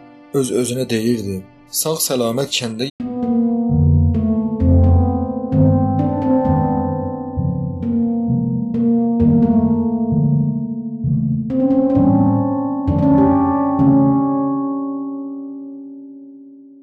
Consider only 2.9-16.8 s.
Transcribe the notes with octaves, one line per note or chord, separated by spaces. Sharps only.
B3
A#3
F2 D3 F3
A3
F2 C#3 F3 A#3 C4
B3
G2 D#3 G#3 B3 C4
D4
C4
F#2 D#3 G#3 B3
F#2 C#3 F3
A#3
C3 F3 G#3
A#3
F#2 D#3 G3 A#3 B3
A3
D3 F3 G#3
C#3 E3 A3
C4
C#4
C4
C#4
A2 E3 G3 B3 D4
F#2 D3 F3 A3 D4
D4
C#4
G4
C#3 E3 A3 C4 C#4